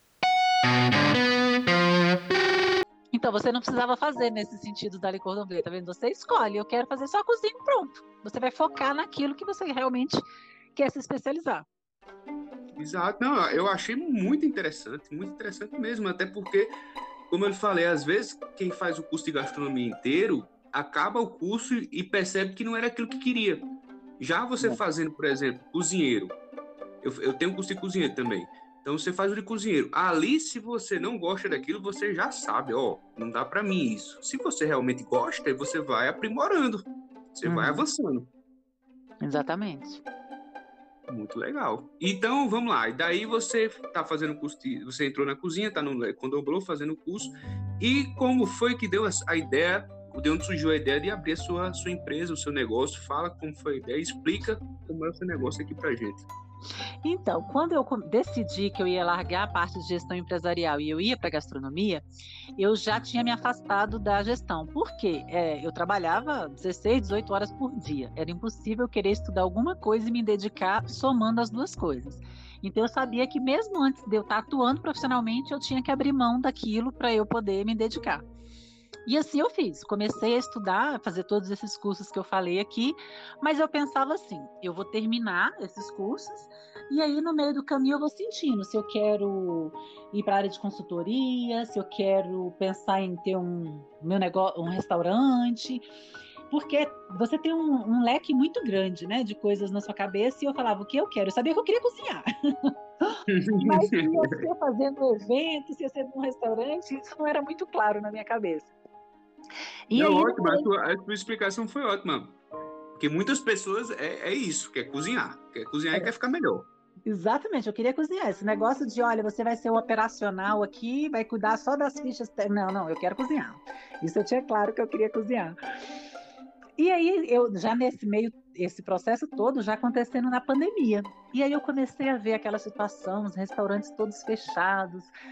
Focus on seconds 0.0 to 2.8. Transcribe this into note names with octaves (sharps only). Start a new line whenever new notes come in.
F#5
B2
G#2 D3
B3
F3
F#4 G4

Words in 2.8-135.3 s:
Então você não precisava fazer nesse sentido da licor do tá vendo? Você escolhe, eu quero fazer só cozinha pronto. Você vai focar naquilo que você realmente quer se especializar. Exato, não, eu achei muito interessante, muito interessante mesmo, até porque, como eu falei, às vezes quem faz o curso de gastronomia inteiro acaba o curso e percebe que não era aquilo que queria. Já você fazendo, por exemplo, cozinheiro, eu, eu tenho um curso de cozinheiro também. Então você faz o de cozinheiro. Ali, se você não gosta daquilo, você já sabe, ó, não dá para mim isso. Se você realmente gosta, você vai aprimorando, você uhum. vai avançando. Exatamente. Muito legal. Então, vamos lá. E daí você está fazendo curso, de, você entrou na cozinha, está no Condomblou fazendo o curso. E como foi que deu a ideia de onde surgiu a ideia de abrir a sua, sua empresa, o seu negócio. Fala como foi a ideia, explica como é o seu negócio aqui pra gente. Então, quando eu decidi que eu ia largar a parte de gestão empresarial e eu ia para gastronomia, eu já tinha me afastado da gestão. Por quê? É, eu trabalhava 16, 18 horas por dia. Era impossível querer estudar alguma coisa e me dedicar somando as duas coisas. Então, eu sabia que mesmo antes de eu estar atuando profissionalmente, eu tinha que abrir mão daquilo para eu poder me dedicar. E assim eu fiz. Comecei a estudar, a fazer todos esses cursos que eu falei aqui, mas eu pensava assim: eu vou terminar esses cursos e aí no meio do caminho eu vou sentindo se eu quero ir para a área de consultoria, se eu quero pensar em ter um meu negócio, um restaurante. porque você tem um, um, leque muito grande, né, de coisas na sua cabeça, e eu falava o que eu quero. Eu sabia que eu queria cozinhar. Mas se ia ser fazendo evento, se ia ser num restaurante, isso não era muito claro na minha cabeça. E não, aí, ótimo, a tua, a tua explicação foi ótima. Porque muitas pessoas é, é isso, quer cozinhar. Quer cozinhar é. e quer ficar melhor. Exatamente, eu queria cozinhar. Esse negócio de, olha, você vai ser o operacional aqui, vai cuidar só das fichas. Não, não, eu quero cozinhar. Isso eu tinha claro que eu queria cozinhar. E aí, eu já nesse meio, esse processo todo já acontecendo na pandemia. E aí eu comecei a ver aquela situação, os restaurantes todos fechados,